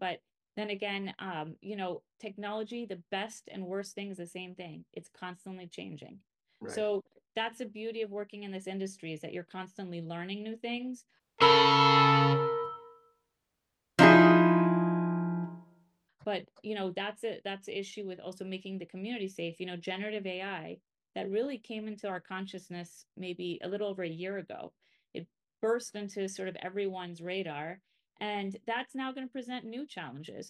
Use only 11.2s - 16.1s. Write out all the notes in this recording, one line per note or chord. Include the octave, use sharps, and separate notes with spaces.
C#3 A4 A#4 B5 E6 G7
F3 D#4 E4 G#4